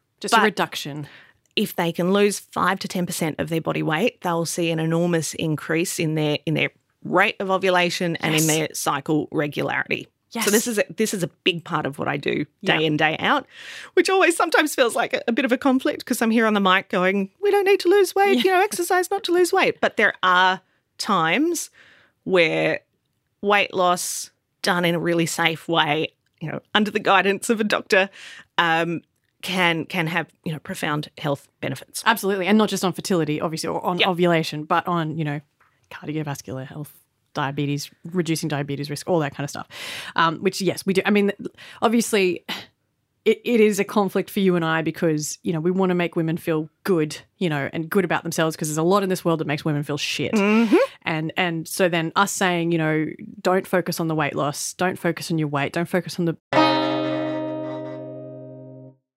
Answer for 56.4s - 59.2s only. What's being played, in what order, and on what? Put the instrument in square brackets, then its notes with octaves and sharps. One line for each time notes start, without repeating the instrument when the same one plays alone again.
[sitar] C3 D#4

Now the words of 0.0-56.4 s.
Just a reduction. if they can lose five to ten percent of their body weight, they'll see an enormous increase in their in their rate of ovulation and in their cycle regularity. Yes. So this is a, this is a big part of what I do day Yeah. in day out, which always sometimes feels like a, a bit of a conflict because I'm here on the mic going, we don't need to lose weight, you know, exercise not to lose weight. But there are times where weight loss done in a really safe way, you know, under the guidance of a doctor, um, can can have you know profound health benefits. Absolutely. And not just on fertility, obviously, or on Yep. ovulation, but on, you know, cardiovascular health, diabetes, reducing diabetes risk, all that kind of stuff. Um, which, yes, we do. I mean, obviously, it, it is a conflict for you and I because, you know, we want to make women feel good, you know, and good about themselves because there's a lot in this world that makes women feel shit. And and so then us saying, you know, don't focus on the weight loss, don't focus on your weight, don't focus on the,